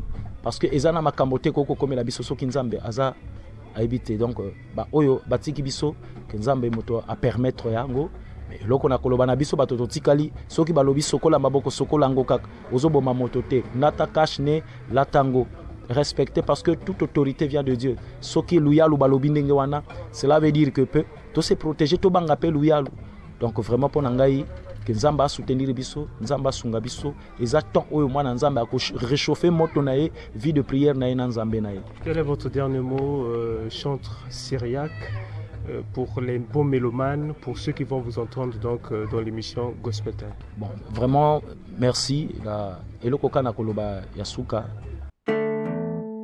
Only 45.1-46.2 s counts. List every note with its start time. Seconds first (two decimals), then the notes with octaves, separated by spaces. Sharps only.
45.28 D3 A3
45.65 E2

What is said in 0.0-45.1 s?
parce que eza na makambo te kokokomela biso soki nzambe aza ayebi te. Donc baoyo batiki biso ke nzambe moto apermettre yango eloko na koloba na biso bato totikali soki balobi sokola maboko sokola yango kaka. Ozoboma moto te. Nata kashe ne lata yango. Respecté parce que toute autorité vient de dieu. Soki luyalu balobi ndenge wana cela veut dire que peu tose protéger tobanga mpe luyalu. Donc vraiment mpo na ngai ke nzambe asoutenir biso nzambe asunga biso. Eza temps oyo mwana nzambe akoréchauffe moto na ye vie de prière na ye na nzambe na ye. Quel est votre dernier mot euh, chantre syriaque pour les bons mélomanes pour ceux qui vont vous entendre donc euh, dans l'émission gospel time. Bon vraiment merci. La eloko kaka na koloba ya suka.